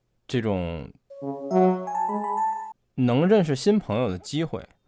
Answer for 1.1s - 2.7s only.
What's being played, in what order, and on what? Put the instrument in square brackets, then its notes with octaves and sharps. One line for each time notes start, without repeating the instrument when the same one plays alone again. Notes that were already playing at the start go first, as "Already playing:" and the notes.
Already playing: [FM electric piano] C#5
[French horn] C#3
[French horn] F#3 [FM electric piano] E5
[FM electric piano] G#5
A5
[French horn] G#3 [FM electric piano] B5
[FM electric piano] B5
A5
A5